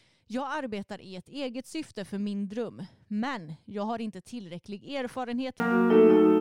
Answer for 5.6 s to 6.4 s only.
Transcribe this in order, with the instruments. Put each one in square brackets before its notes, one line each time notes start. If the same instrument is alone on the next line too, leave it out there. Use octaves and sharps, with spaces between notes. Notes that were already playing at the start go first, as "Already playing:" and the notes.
Already playing: [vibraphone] F#3 [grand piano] A#3 A#4
[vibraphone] F#4
[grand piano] A3 A4 [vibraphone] D#4
[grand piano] A3 A4 [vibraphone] D#4